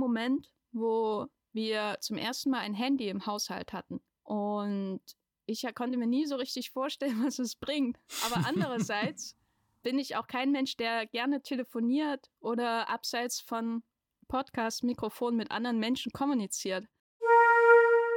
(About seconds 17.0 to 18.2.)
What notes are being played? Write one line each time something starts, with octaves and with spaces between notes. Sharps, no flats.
A#4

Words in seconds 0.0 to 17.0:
Moment, wo wir zum ersten Mal ein Handy im Haushalt hatten. Und ich konnte mir nie so richtig vorstellen, was es bringt. Aber andererseits bin ich auch kein Mensch, der gerne telefoniert oder abseits von Podcast-Mikrofon mit anderen Menschen kommuniziert.